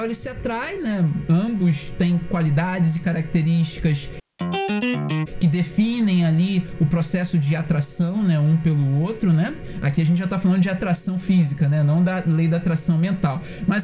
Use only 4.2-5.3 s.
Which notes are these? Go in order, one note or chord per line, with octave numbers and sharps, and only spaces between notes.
F2
G4
G#3
B3
D2
D#3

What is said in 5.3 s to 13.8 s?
que definem ali o processo de atração, né? Um pelo outro, né? Aqui a gente já tá falando de atração física, né? Não da lei da atração mental. Mas